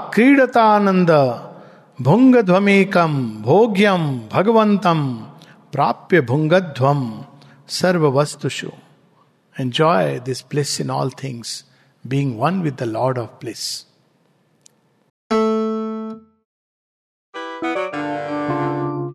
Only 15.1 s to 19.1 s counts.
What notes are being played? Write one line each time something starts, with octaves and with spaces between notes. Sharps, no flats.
A3
E4 G4 B4
B3 E4
F#3 D5
G2 A#2 D3 D4 F5
D4 D6
C#3 F4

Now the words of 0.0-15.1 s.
क्रीडतानंद भुंगध्वमेकम भोग्यम भगवंतम प्राप्य भुंगध्वम सर्व वस्तुषु enjoy this plays in all things being one with the lord of plays